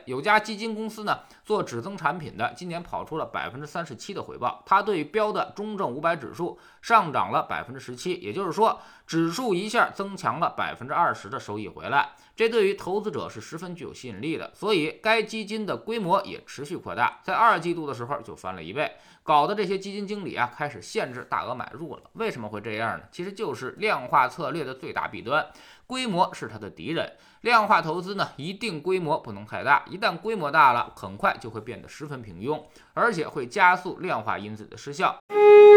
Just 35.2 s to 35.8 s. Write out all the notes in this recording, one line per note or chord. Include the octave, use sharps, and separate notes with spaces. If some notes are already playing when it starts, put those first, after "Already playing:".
G#4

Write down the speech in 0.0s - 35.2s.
有家基金公司呢做指增产品的，今年跑出了百分之三十七的回报，它对标的中证五百指数上涨了百分之十七，也就是说指数一下增强了百分之二十的收益回来，这对于投资者是十分具有吸引力的。所以该基金的规模也持续扩大，在二季度的时候就翻了一倍，搞得这些基金经理啊开始限制大额买入了。为什么会这样呢？其实就是。量化策略的最大弊端，规模是它的敌人。量化投资呢，一定规模不能太大，一旦规模大了，很快就会变得十分平庸，而且会加速量化因子的失效。